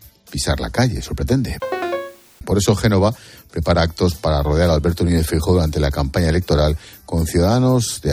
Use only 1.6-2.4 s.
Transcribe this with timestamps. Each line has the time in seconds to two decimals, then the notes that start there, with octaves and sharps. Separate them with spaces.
1.62 C5
1.72 F#4
1.82 F4
1.92 C#5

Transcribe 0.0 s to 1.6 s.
pisar la calle, eso pretende.